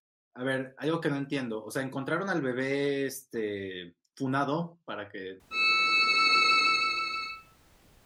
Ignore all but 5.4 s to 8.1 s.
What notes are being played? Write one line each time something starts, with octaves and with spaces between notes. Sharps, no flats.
E6 C#7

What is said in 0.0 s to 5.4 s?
a ver, algo que no entiendo, o sea, encontraron al bebé, este, funado, para que